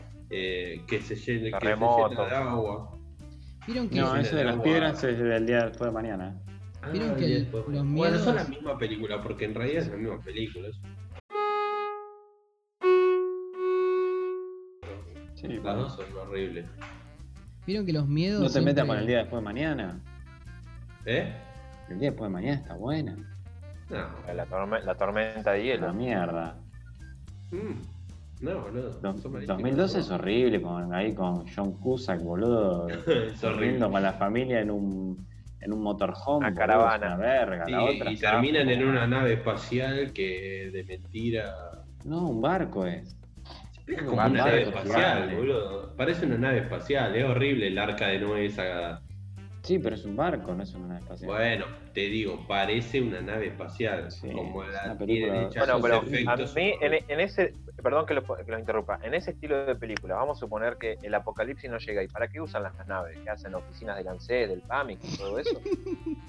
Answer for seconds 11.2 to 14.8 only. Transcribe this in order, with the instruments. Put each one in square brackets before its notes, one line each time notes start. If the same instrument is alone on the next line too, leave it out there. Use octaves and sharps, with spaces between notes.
[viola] G#4
F#4
F#4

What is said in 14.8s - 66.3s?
Sí, Las bueno. dos son horribles. Vieron que los miedos. No te siempre- metas con el día después de mañana. ¿Eh? El día después de mañana está buena. No. La, torme- la tormenta de La hielo. mierda. Mm. No, boludo. Do- son malísimas. 2012 es horrible, con, ahí con John Cusack, boludo. es horrible. con la familia en un, en un motorhome. Una caravana. Una verga. Sí, la otra y terminan en una nave espacial que de mentira. No, un barco es. Es Un como una barco nave espacial, boludo. Parece una nave espacial, es horrible el arca de Noé esa. Sí, pero es un barco, no es una espacial. Bueno, te digo, parece una nave espacial. Sí, como es la una película- Bueno, pero a mí, en, en ese, perdón que lo, que lo interrumpa, en ese estilo de película, vamos a suponer que el apocalipsis no llega. ¿Y para qué usan las naves? ¿Qué hacen? ¿Oficinas del ANSES, del PAMIC y todo eso?